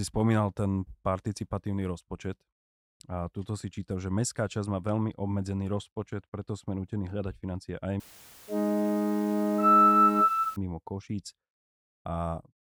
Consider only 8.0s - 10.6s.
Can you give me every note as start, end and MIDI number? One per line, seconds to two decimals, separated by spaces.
8.50 10.20 56
8.50 10.20 63
9.60 10.52 88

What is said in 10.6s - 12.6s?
mimo Košíc. A